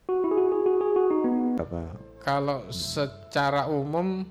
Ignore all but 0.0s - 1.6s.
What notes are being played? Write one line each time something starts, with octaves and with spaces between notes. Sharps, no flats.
F#4
E4
G#4
F#4
G#4
F#4
G#4
F#4
D#4
B3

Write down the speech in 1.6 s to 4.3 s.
apa? kalau secara umum